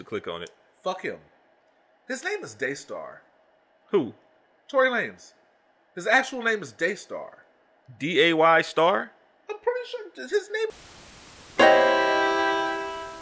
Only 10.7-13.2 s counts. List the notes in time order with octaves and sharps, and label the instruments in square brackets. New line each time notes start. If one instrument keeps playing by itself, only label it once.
[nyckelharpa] E4 [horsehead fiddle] G4 [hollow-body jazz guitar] C5 F#5 G5 [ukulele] C#5 D#5